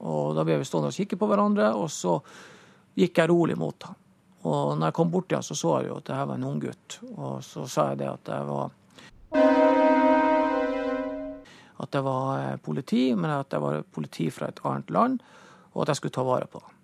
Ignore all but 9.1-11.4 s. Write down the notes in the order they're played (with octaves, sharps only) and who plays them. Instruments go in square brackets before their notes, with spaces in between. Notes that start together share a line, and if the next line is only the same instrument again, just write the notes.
[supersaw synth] C4 B4 C5 [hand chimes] C#4 D#5 [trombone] D#4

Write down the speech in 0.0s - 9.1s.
Og da ble vi stående og kikke på hverandre, og så gikk jeg rolig mot han. Og når jeg kom bort til han, så så jeg jo at det her var en ung gutt. Og så sa jeg det at jeg var,